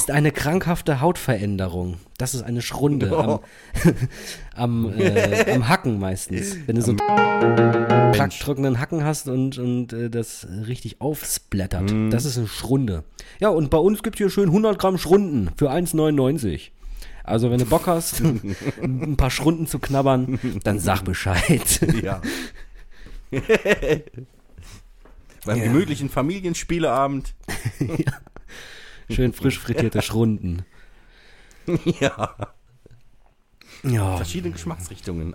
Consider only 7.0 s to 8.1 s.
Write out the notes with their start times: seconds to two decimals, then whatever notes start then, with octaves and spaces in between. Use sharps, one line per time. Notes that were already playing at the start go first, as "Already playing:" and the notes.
Already playing: G#4
7.08 G#3
7.17 A#4
7.25 G#3
7.41 A#2
7.57 A#2
7.73 A#2
7.90 B2 G#4